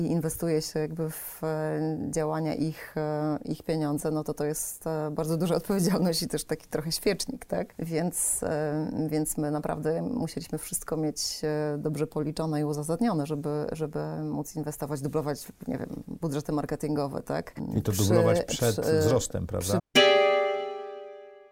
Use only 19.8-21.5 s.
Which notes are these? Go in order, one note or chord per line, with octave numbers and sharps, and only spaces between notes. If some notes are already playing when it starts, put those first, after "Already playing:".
G4 G#4 D5 E5